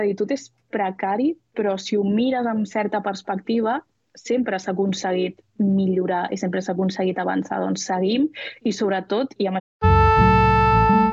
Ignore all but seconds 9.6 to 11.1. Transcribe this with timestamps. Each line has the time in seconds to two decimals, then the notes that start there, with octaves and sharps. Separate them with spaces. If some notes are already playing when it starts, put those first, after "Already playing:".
9.84 C#2 F#2 A4
10.17 C2 A2 F#3
10.73 A1
10.89 G3 A3